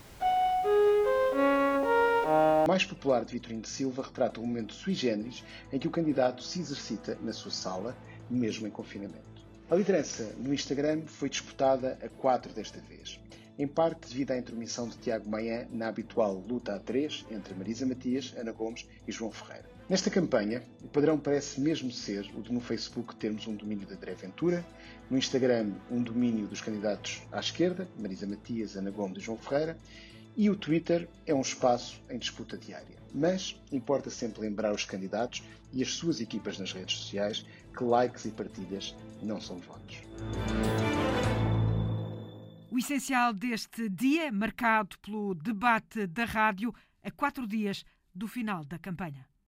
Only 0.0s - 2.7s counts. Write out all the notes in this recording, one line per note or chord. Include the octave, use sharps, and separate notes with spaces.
F#5
G#4
C5
C#4
A#4
D#3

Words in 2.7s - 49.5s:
mais popular de Vitorino de Silva retrata um momento sui generis em que o candidato se exercita na sua sala, mesmo em confinamento. A liderança no Instagram foi disputada a quatro desta vez, em parte devido à intromissão de Tiago Maia na habitual luta a três entre Marisa Matias, Ana Gomes e João Ferreira. Nesta campanha, o padrão parece mesmo ser o de no Facebook termos um domínio de André Ventura, no Instagram um domínio dos candidatos à esquerda, Marisa Matias, Ana Gomes e João Ferreira, e o Twitter é um espaço em disputa diária. Mas importa sempre lembrar os candidatos e as suas equipas nas redes sociais que likes e partilhas não são votos. O essencial deste dia, marcado pelo debate da rádio a quatro dias do final da campanha.